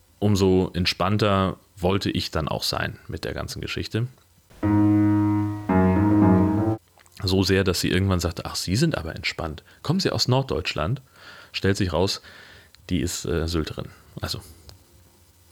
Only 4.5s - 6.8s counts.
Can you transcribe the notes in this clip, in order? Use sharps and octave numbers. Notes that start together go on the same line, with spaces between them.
G#2
F#2
G#2
G#2
F#2
G#2
A2